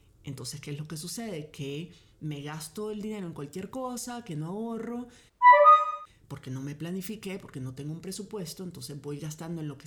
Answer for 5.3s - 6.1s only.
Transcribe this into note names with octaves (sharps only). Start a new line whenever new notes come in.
B5
D5
D#6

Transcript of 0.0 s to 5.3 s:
Entonces, ¿qué es lo que sucede? Que me gasto el dinero en cualquier cosa, que no ahorro,